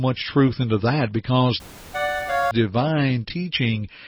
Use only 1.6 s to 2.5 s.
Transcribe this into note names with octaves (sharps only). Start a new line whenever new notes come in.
D5 F#5
C#5 F5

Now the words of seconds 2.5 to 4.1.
divine teaching